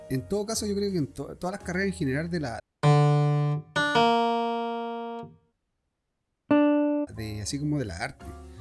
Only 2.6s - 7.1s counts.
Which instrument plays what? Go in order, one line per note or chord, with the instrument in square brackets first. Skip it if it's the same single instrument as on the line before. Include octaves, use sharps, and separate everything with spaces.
[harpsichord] D3
D4
A#3
[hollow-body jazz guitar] D4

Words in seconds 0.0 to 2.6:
En todo caso, yo creo que en to- todas las carreras en general de la,